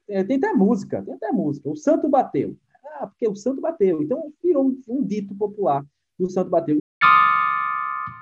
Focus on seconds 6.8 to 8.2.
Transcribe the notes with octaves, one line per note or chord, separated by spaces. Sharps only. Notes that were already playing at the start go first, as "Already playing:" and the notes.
C6 D6 D#6 F6 A6 C#7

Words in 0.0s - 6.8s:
É, tem até música, tem até música. O santo bateu. Ah, porque o santo bateu. Então virou um, um dito popular do santo bateu.